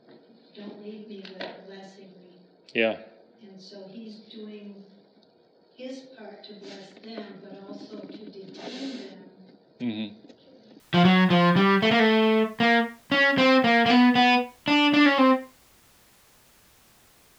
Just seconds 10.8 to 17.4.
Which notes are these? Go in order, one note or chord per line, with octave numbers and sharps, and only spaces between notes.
F3
F#3
F3
G3
A3
A#3
A3
A#3
C#4
C4
A#3
A#3
B3
B3
D4
D4
C#4
C4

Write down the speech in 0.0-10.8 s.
don't leave me without blessing me. Yeah. And so he's doing his part to bless them, but also to defend them Mm-hmm.